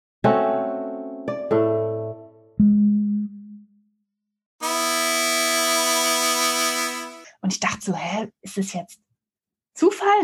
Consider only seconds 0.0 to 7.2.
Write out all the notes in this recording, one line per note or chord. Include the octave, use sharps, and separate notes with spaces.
A3 C4 C#4 F#4
D5
A2 A3
G#3
B3 E4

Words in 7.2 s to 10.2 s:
und ich dachte so, hä, ist es jetzt Zufall?